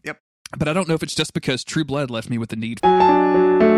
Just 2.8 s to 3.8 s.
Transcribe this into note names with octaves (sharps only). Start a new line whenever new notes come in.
F#3 G#5
A5
D4
F#3
A3